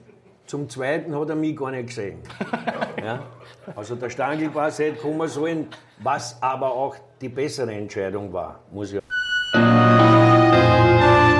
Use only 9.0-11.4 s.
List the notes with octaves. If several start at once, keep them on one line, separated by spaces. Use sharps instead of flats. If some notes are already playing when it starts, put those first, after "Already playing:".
F#6
A#2 F3 F#3 A#3 D4 D5 D#5 F#6
E4 F#5 G5
A#1 F2 A2 F4 C5 G#5
D4 A5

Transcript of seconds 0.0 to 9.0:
Zum zweiten hat er mich gar nicht gesehen. Ja? Also der Stangelpass hätte kommen sollen, was aber auch die bessere Entscheidung war, muss ich